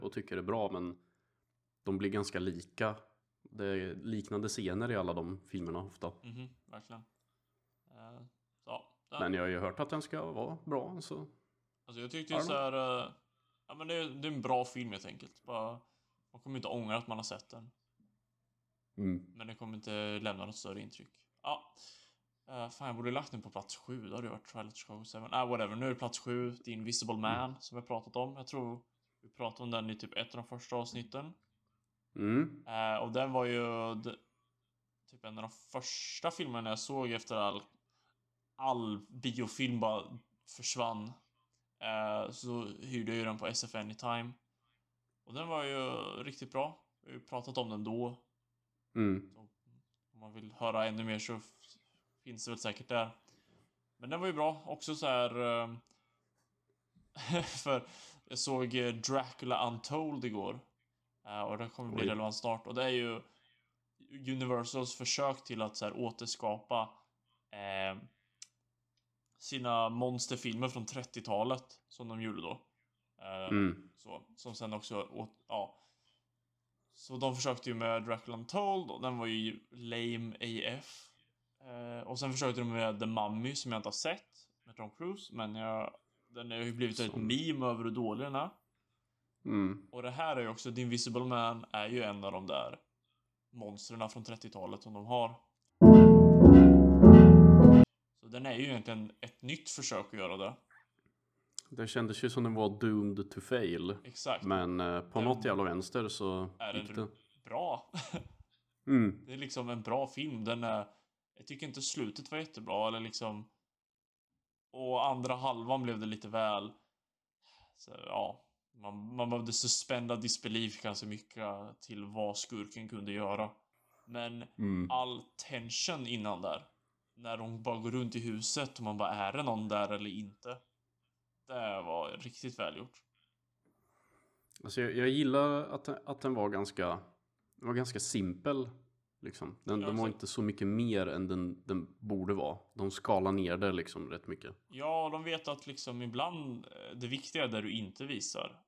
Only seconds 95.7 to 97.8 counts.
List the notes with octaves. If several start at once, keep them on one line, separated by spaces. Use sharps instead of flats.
E2 B2 F#3 A3 E4
C#2 C#3 F#3 B3
E2 B2 F#3 A3
B2 G#3 B3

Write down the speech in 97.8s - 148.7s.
Så den är ju egentligen ett nytt försök att göra det. Det kändes ju som den var doomed to fail. Exakt. Men eh, på Den- något jävla vänster så är gick det. den bra. Mm. Det är liksom en bra film. Den är... Jag tycker inte slutet var jättebra eller liksom... Och andra halvan blev det lite väl... Så, ja. Man, man behövde suspenda disbelief ganska mycket till vad skurken kunde göra. Men Mm. all tension innan där. När de bara går runt i huset och man bara, är det någon där eller inte? Det var riktigt välgjort. Alltså jag, jag gillar att, att den var ganska, den var ganska simpel. Liksom. Den, den var inte så mycket mer än den, den borde vara. De skalar ner det liksom rätt mycket. Ja, de vet att liksom ibland, eh, det viktiga är där du inte visar.